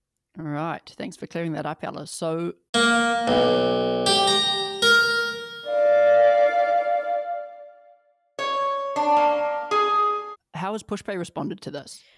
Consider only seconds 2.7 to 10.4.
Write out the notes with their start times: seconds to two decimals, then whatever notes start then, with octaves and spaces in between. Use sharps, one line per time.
2.74 A#3
3.28 B1
4.06 G4
4.27 A#5
4.82 A#4
5.67 D5 F5
8.39 C#5
8.96 D4
9.16 A#3
9.71 G#4